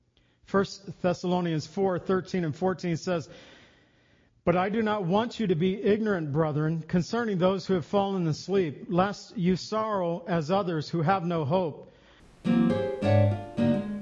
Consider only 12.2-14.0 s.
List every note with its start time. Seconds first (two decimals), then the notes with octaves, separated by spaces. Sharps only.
12.45 E3 F#3 A#3 C4
12.70 G4 G#4 C5 C#5
13.02 G#2 D4 A#4 C#5 E5 F#5
13.31 F4
13.57 D3 A#3 D#4 F#4
13.74 G#3